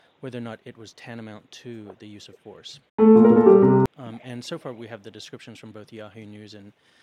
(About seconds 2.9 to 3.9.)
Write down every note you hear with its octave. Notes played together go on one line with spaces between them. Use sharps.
A3 A4
A#2
A#4
A#2
A4
G3 G4
C3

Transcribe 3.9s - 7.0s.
Um, and so far, we have the descriptions from both Yahoo News and